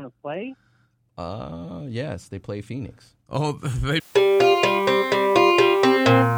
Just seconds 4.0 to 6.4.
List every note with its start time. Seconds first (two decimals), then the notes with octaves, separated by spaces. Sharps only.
4.15 G3
4.40 F4
4.63 G3
4.87 C4
5.12 G3
5.36 F4
5.58 G3
5.83 C4
6.06 A#2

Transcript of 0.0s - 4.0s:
to play? Uh, yes, they play Phoenix. Oh, they